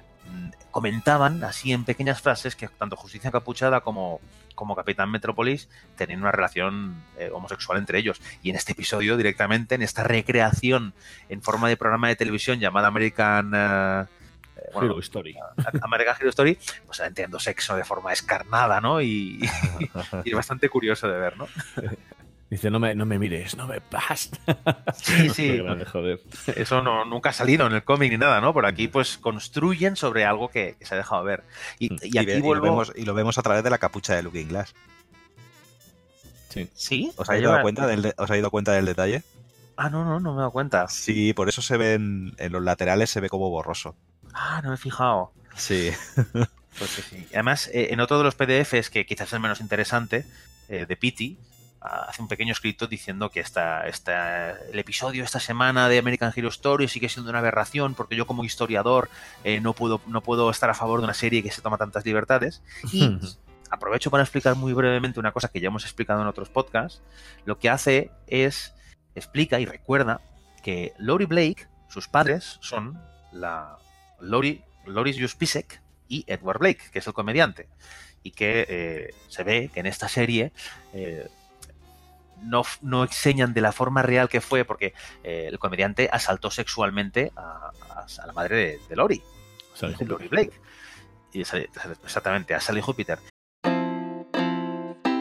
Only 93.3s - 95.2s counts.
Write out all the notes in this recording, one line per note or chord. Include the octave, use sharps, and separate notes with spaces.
F3 C4 E4
F3 C4 E4
C4 E4 G4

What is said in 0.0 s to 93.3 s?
mm, comentaban así en pequeñas frases que tanto Justicia Encapuchada como, como Capitán Metrópolis tenían una relación eh, homosexual entre ellos. Y en este episodio, directamente, en esta recreación en forma de programa de televisión llamada American. eh, eh, bueno, Hero Story. American Hero Story, pues entiendo sexo de forma escarnada, ¿no? Y, y es bastante curioso de ver, ¿no? Dice, no me, no me mires, no me basta. Sí, sí. Qué grande, joder. Eso no, nunca ha salido en el cómic ni nada, ¿no? Por aquí, pues construyen sobre algo que, que se ha dejado ver. Y, y Y, aquí y vuelvo. lo vemos, y lo vemos a través de la capucha de Looking Glass. Sí. ¿Sí? ¿Os habéis dado cuenta del, de- ¿os habéis dado cuenta del detalle? Ah, no, no, no me he dado cuenta. Sí, por eso se ven en los laterales se ve como borroso. Ah, no me he fijado. Sí. Pues sí, sí. Además, eh, en otro de los PDFs, que quizás es el menos interesante, eh, de Pity, hace un pequeño escrito diciendo que esta, esta, el episodio esta semana de American Hero Story sigue siendo una aberración porque yo como historiador eh, no, puedo, no puedo estar a favor de una serie que se toma tantas libertades. Y aprovecho para explicar muy brevemente una cosa que ya hemos explicado en otros podcasts. Lo que hace es, explica y recuerda que Lori Blake, sus padres son la Lori, Loris Juspisek y Edward Blake, que es el comediante. Y que eh, se ve que en esta serie eh, no, no enseñan de la forma real que fue, porque eh, el comediante asaltó sexualmente a, a- a la madre de, de Lori, de Lori Blake. Y sale- exactamente, a Sally Júpiter.